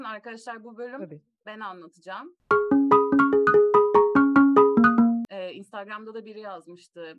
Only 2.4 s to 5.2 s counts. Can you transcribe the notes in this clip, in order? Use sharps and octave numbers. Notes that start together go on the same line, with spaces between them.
G#4 C#6 F6
C#4
G#4 B5 D#6
C#4
C#6 F6
G#4
D#6 F#6
G#4
G#4 B5 D#6
G#4 A#5 C#6
C#4 C#6 F6
C#4 C#6 F6
G#4 B5 D#6
A#3
D#6 F#6
A#3